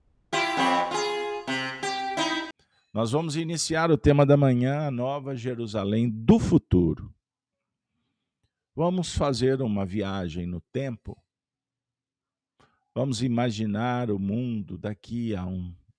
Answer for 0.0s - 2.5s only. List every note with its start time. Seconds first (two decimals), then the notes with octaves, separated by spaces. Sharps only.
0.33 E4 F4 G4
0.57 F2 C4 C#5
0.91 F4 G#4
1.47 C3
1.83 G4
2.17 D#4 E4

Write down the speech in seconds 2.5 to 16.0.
nós vamos iniciar o tema da manhã, a Nova Jerusalém do futuro. Vamos fazer uma viagem no tempo. Vamos imaginar o mundo daqui a um,